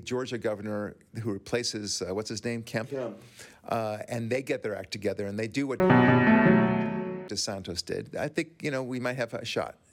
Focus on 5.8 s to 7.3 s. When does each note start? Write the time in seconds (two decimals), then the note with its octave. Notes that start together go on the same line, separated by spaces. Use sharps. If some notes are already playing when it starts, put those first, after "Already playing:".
Already playing: F#3
5.90 B2
6.08 B2
6.27 A3
6.45 F#3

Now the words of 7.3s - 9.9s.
DeSantis did, I think you know we might have a shot.